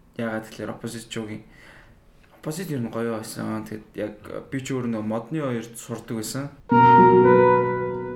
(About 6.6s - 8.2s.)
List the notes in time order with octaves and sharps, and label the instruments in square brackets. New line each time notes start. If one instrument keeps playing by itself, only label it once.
[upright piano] B2 [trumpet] A#4
[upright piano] F#3
[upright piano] A#3 [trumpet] B4